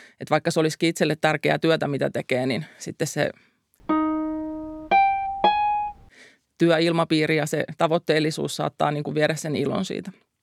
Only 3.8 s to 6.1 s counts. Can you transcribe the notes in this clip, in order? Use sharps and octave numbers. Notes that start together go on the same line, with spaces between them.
D#4
G5
G#5